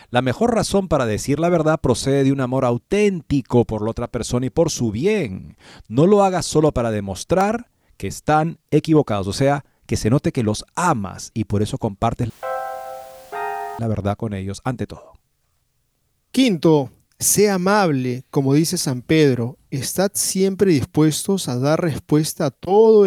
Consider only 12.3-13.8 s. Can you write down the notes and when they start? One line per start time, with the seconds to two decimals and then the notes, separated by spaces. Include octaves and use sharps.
12.43 C5 E5 F#5 G5
13.32 G#4 F5 G5 A5 A#5 D#6